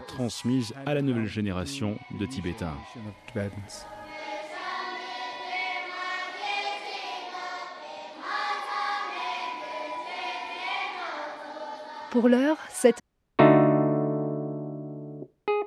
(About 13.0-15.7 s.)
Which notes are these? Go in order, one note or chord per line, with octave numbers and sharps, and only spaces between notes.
D3 A3 D#4 F4 F#4
G#4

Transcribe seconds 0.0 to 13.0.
transmises à la nouvelle génération de Tibétains. Pour l'heure, 7